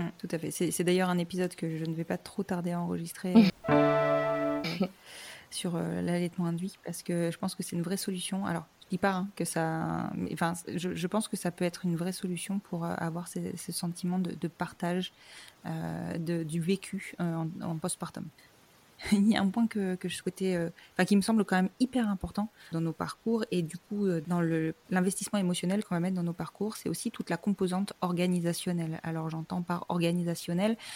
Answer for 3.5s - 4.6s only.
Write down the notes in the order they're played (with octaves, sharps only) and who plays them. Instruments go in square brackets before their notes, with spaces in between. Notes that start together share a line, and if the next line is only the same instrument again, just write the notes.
[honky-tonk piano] D3 D4 [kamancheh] E5